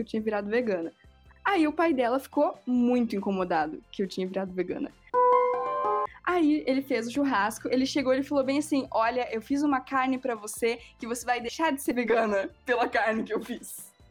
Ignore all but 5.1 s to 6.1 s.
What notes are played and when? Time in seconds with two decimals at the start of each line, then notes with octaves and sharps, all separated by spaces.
5.14 B4
5.32 C6
5.54 G5
5.66 D5
5.84 G#4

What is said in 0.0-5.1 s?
eu tinha virado vegana. Aí o pai dela ficou muito incomodado que eu tinha virado vegana.